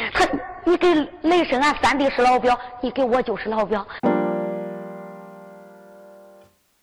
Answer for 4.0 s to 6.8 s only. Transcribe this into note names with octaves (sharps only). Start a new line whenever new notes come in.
F3 G3 A#3 D4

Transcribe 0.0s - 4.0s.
他，你给雷声俺三弟是老表，你给我就是老表。